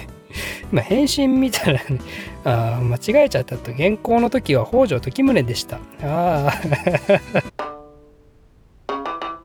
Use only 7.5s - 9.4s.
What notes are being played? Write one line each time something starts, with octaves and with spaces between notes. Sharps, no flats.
D3
C#3
E3
E3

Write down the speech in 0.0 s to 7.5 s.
まあ、返信見たら、ね、あ間違えちゃったと。原稿の時は北条時宗でした。ああ。